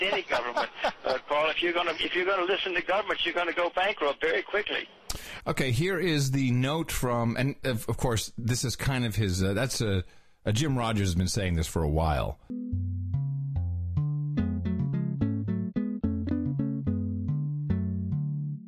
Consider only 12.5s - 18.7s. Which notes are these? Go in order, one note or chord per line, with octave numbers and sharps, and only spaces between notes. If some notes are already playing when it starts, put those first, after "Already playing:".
Already playing: G#3 B3
F#2
C#3
F2
D3
F2 G#3 B3
F#3 A3
C#3
F3 G#3
G#2 A3 C#4
F#3 A3
G#3 B3
F2 A3 C#4
C#4
B3 D4
C#3
A3 C#4
F#2 G#3 B3
D3
F#2 F#3 A3
D3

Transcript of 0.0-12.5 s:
any government, uh, Carl. If you're gonna if you're gonna listen to governments, you're gonna go bankrupt very quickly. Okay, here is the note from, and of, of course, this is kind of his. Uh, that's a, a Jim Rogers has been saying this for a while.